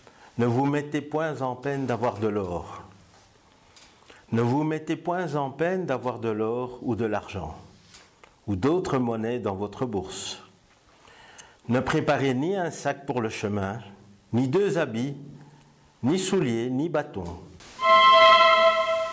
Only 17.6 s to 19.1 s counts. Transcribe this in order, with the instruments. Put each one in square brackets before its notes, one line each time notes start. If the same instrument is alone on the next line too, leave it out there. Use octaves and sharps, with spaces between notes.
[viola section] E5 C6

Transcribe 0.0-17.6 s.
Ne vous mettez point en peine d'avoir de l'or. Ne vous mettez point en peine d'avoir de l'or ou de l'argent ou d'autres monnaies dans votre bourse. Ne préparez ni un sac pour le chemin, ni deux habits, ni souliers, ni bâton,